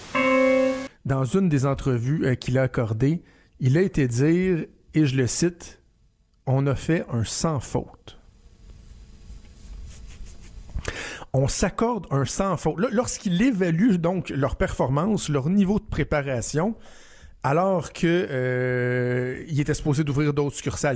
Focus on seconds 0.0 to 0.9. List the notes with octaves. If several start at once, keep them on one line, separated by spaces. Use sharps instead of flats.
C4 C5 C#5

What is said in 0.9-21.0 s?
dans une des entrevues euh, qu'il a accordées, il a été dire, et je le cite, on a fait un sans faute. On s'accorde un sans faute. Lorsqu'il évalue donc leur performance, leur niveau de préparation, alors que euh, il était supposé d'ouvrir d'autres succursales.